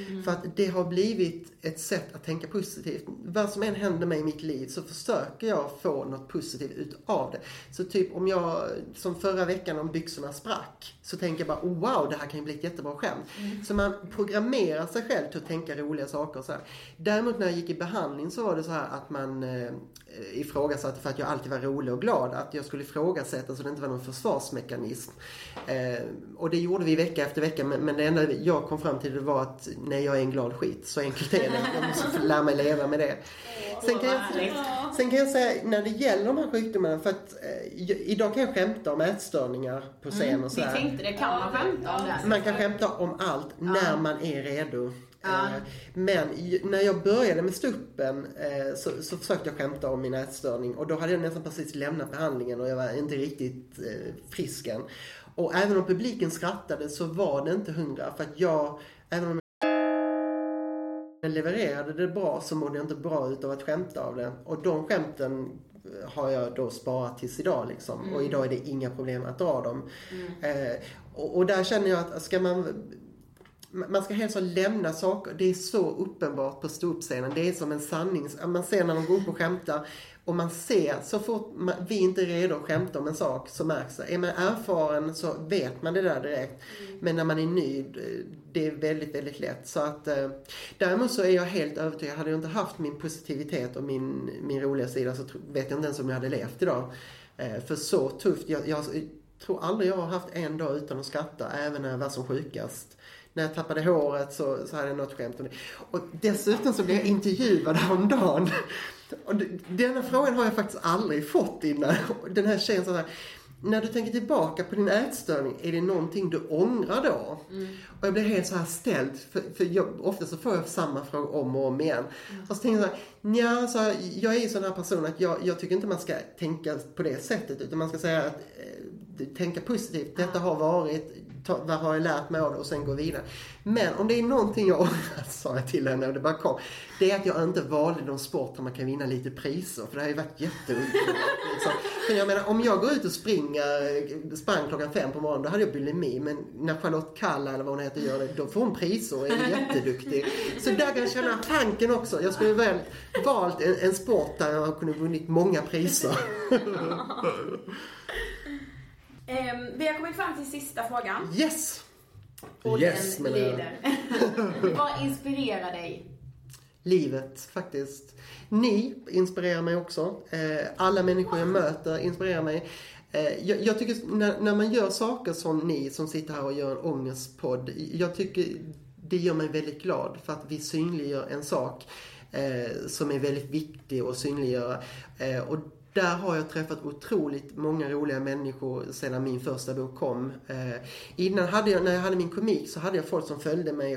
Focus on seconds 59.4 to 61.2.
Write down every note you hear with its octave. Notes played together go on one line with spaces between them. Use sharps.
D#4 C5 D#5 E5 G#5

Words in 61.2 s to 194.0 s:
jag levererade det bra så mådde jag inte bra utav att skämta av det. Och de skämten har jag då sparat tills idag liksom. Och idag är det inga problem att dra dem. Eh, och, och där känner jag att ska man man ska helst lämna saker. Det är så uppenbart på ståuppscenen. Det är som en sanning. Man ser när de går upp och skämtar. Och man ser, så fort man, vi inte är redo att skämta om en sak så märks det. Är man erfaren så vet man det där direkt. Men när man är ny, det är väldigt, väldigt lätt. Så att, eh, däremot så är jag helt övertygad. Hade jag inte haft min positivitet och min, min roliga sida så vet jag inte ens om jag hade levt idag. Eh, för så tufft. Jag, jag tror aldrig jag har haft en dag utan att skratta, även när jag var som sjukast. När jag tappade håret så, så hade jag något skämt om det. Och dessutom så blev jag intervjuad häromdagen. Och denna frågan har jag faktiskt aldrig fått innan. Den här tjejen sa så här, när du tänker tillbaka på din ätstörning, är det någonting du ångrar då? Och jag blev helt så här ställd, för, för jag, ofta så får jag samma fråga om och om igen. Och så tänkte jag så här, nja, så här, jag är ju sån här person att jag, jag tycker inte man ska tänka på det sättet, utan man ska säga att eh, tänka positivt. Detta har varit, ta, vad har jag lärt mig av det och sen gå vidare. Men om det är någonting jag ångrar, sa jag till henne och det bara kom. Det är att jag inte valde någon sport där man kan vinna lite priser. För det har ju varit jätteunderbart. Liksom. Jag menar, om jag går ut och springer, sprang klockan fem på morgonen, då hade jag bulimi. Men när Charlotte Kalla eller vad hon heter gör det, då får hon priser och är jätteduktig. Så där kan jag känna tanken också. Jag skulle väl valt en, en sport där jag kunde vunnit många priser. Ehm, vi har kommit fram till sista frågan. Yes! Och yes, den lyder. Vad inspirerar dig? livet faktiskt. Ni inspirerar mig också. Eh, alla människor jag möter inspirerar mig. Eh, jag, jag tycker när, när man gör saker som ni som sitter här och gör en ångestpodd. Jag tycker det gör mig väldigt glad för att vi synliggör en sak eh, som är väldigt viktig att synliggöra. Eh, och där har jag träffat otroligt många roliga människor sedan min första bok kom. Eh, innan hade jag, när jag hade min komik så hade jag folk som följde mig